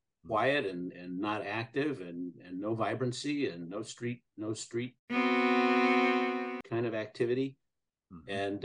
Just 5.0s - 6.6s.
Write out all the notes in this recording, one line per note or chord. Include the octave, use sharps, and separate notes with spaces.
B3 C4 F#4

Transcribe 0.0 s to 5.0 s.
quiet and and not active and and no vibrancy and no street no street